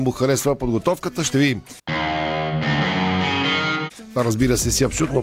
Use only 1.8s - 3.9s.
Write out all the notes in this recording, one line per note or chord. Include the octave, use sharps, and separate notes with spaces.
D#2
D2
F#2
C#3
D#3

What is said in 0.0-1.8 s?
му харесва подготовката. Ще видим.